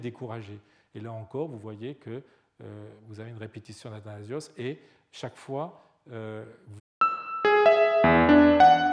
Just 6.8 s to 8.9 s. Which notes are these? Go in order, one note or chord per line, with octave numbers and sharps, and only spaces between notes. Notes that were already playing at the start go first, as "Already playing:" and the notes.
E6
G#4
E5
E2
D4
F#5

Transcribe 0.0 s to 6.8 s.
découragé. Et là encore, vous voyez que euh, vous avez une répétition d'Athanasios et chaque fois, euh,